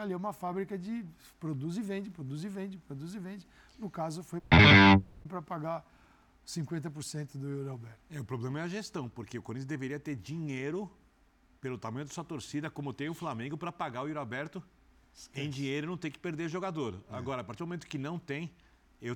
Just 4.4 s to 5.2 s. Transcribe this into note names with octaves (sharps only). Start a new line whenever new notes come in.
E2
G#2
D3
G2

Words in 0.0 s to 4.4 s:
ali é uma fábrica de produz e vende, produz e vende, produz e vende. No caso, foi